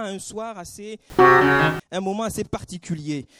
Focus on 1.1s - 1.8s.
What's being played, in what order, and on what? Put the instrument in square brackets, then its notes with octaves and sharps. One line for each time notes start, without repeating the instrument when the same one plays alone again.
[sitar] C3 [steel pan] F#4
[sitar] C#3
D#3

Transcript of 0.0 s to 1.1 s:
un soir assez,